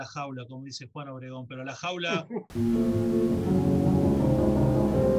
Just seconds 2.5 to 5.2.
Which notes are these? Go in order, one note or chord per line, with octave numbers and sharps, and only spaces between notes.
A#2
F3 A3
A#2
F3 A3
F#1
E2 C#3 F#3
F#1
E2 C#3 F#3
C#2
C3 D#3
C#2
C3 D#3
C#2
B2 G3 C4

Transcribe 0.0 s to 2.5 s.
jaula, como dice Juan Obregón, pero a la jaula